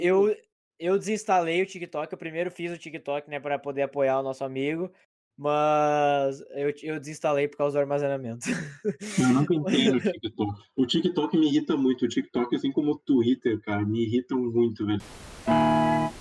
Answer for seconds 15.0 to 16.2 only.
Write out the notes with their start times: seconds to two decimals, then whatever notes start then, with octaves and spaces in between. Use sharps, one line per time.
15.48 A#2 D#3 E5 G#5 B5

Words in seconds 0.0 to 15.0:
Eu, eu desinstalei o TikTok. Eu primeiro fiz o TikTok, né, pra poder apoiar o nosso amigo. Mas eu, eu desinstalei por causa do armazenamento. Eu nunca entendo o TikTok. O TikTok me irrita muito. O TikTok, assim como o Twitter, cara, me irritam muito, velho.